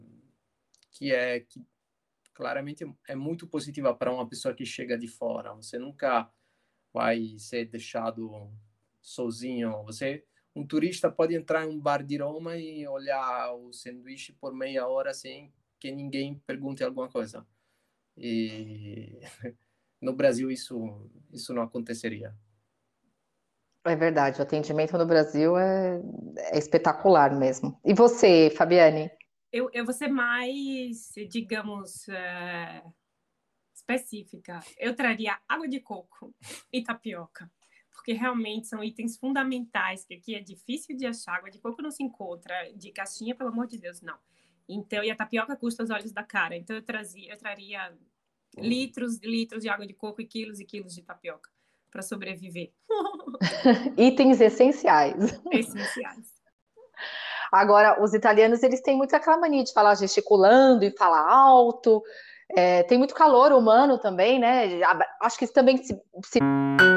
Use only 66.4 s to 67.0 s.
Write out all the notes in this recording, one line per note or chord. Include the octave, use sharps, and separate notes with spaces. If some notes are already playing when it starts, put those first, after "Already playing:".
Already playing: C#3
F#3 F#6